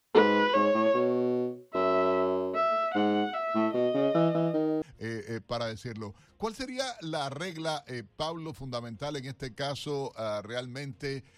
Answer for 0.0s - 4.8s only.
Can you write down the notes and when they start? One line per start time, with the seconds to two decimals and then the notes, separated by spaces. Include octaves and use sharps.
0.15 G#2 B4
0.54 G#2 C#5
0.75 A2
0.94 B2
1.74 F#2 E5
2.55 E5
2.95 G#2 F#5
3.34 E5
3.54 A2
3.74 B2 D#5
3.94 C#3
4.14 E3
4.34 E3
4.54 D#3